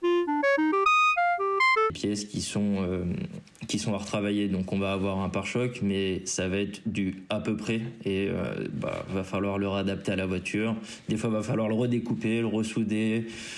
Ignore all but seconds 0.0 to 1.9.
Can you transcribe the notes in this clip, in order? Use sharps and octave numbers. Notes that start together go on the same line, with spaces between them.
F4
D4
C#5
D#4
G4
D#6
F5
G4
C6
A4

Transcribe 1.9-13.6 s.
pièces qui sont euh, qui sont à retravailler. Donc on va avoir un pare-choc, mais ça va être du à peu près et euh, bah, va falloir le réadapter à la voiture. Des fois, va falloir le redécouper, le ressouder.